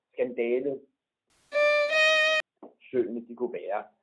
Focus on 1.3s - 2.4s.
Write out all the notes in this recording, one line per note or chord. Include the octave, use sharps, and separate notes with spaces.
D5
D#5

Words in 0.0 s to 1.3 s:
skandale